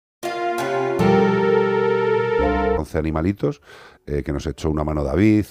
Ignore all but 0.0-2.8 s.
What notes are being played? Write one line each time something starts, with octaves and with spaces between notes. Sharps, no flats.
A#3 F4 F5
C3 C#4 B4
B2 F3 G3 G4 A4 A#4 D#5
C2 D4 C5 F5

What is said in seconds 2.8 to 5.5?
11 animalitos que nos echó una mano David,